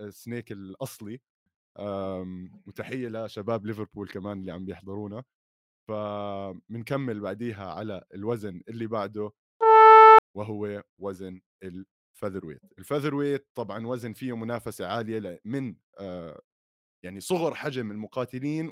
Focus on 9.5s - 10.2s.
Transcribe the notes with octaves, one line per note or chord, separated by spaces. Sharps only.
A4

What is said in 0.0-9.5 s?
آه، snake الأصلي. وتحية لشباب ليفربول كمان اللي عم بيحضرونا. فبنكمل بعديها على الوزن اللي بعده